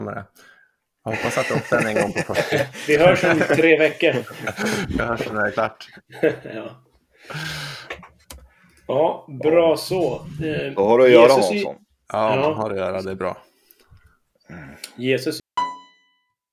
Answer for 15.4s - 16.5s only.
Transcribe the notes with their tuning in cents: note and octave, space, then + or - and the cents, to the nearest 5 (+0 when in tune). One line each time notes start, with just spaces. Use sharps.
B5 +10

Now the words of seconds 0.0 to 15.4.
med det. Jag hoppas att upp den en gång på 40. Vi hörs om tre veckor. Vi hörs när det är klart. ja. ja, bra så. Vad har du att göra Hansson? Ja, ja, har att göra. Det är bra. Jesus